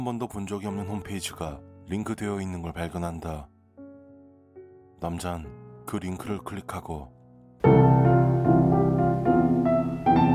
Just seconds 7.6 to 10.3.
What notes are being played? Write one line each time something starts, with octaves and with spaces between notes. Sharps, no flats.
C2 C3 E3 G3 A4
F4
C2 C3 E3 G3 F4
G4
F4
E2 C3 E3 F4
E5
E2 C3 E3 G5
A5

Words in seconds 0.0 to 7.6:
번도 본 적이 없는 홈페이지가 링크되어 있는 걸 발견한다. 남잔 그 링크를 클릭하고